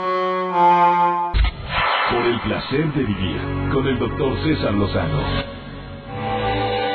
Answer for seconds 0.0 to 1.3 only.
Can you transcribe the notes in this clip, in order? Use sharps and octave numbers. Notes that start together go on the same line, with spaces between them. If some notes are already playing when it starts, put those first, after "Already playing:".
Already playing: F#3
F3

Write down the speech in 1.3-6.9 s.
Por el placer de vivir con el doctor César Lozano.